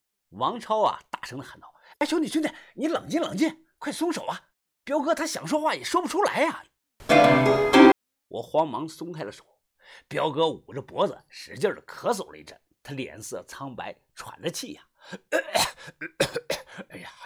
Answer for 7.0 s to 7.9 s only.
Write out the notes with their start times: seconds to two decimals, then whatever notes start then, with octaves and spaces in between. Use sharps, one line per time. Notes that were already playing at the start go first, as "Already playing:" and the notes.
7.09 D3 A3 B4 D5 F5
7.24 C3
7.46 G#4
7.73 C4 C#4 D#4 E4 G4 C5